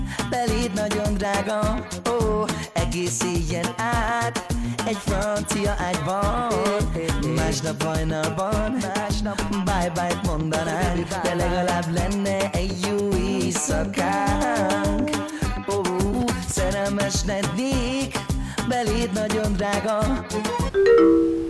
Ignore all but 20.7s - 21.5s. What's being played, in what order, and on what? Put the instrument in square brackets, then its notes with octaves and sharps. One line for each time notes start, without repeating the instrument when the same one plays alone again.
[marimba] G4
A#4
E4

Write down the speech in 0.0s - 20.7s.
beléd nagyon drága. Ó, egész éjjel át. Egy francia ágyban. Másnap hajnalban. Bye-bye mondanánk. De legalább lenne egy jó éjszakánk. Ó, szerelmes lennék Beléd nagyon drága.